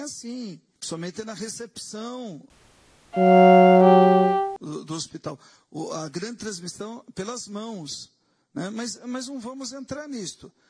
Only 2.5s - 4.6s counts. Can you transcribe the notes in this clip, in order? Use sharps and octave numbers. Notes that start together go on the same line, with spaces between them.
F#3 F5
G4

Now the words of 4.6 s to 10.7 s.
do, hospital. A grande transmissão pelas mãos. Né? Mas, mas não vamos entrar nisto.